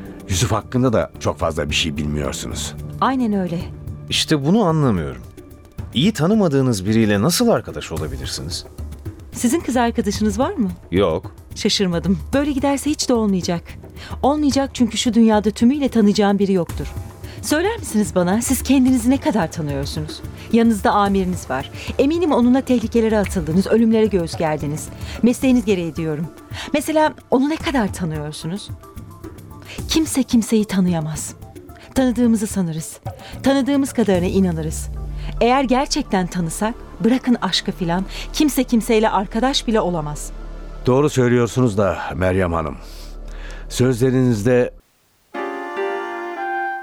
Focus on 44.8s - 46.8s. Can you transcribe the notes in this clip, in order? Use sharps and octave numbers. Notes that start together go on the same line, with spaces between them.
C#4 D4 F4 G4 G#4 D5
A#3 G4
F4 G5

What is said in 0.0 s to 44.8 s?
Yusuf hakkında da çok fazla bir şey bilmiyorsunuz. Aynen öyle. İşte bunu anlamıyorum. İyi tanımadığınız biriyle nasıl arkadaş olabilirsiniz? Sizin kız arkadaşınız var mı? Yok. Şaşırmadım. Böyle giderse hiç de olmayacak. Olmayacak çünkü şu dünyada tümüyle tanıyacağım biri yoktur. Söyler misiniz bana siz kendinizi ne kadar tanıyorsunuz? Yanınızda amiriniz var. Eminim onunla tehlikelere atıldınız, ölümlere göğüs gerdiniz. Mesleğiniz gereği diyorum. Mesela onu ne kadar tanıyorsunuz? Kimse kimseyi tanıyamaz. Tanıdığımızı sanırız. Tanıdığımız kadarına inanırız. Eğer gerçekten tanısak, bırakın aşkı filan, kimse kimseyle arkadaş bile olamaz. Doğru söylüyorsunuz da Meryem Hanım. Sözlerinizde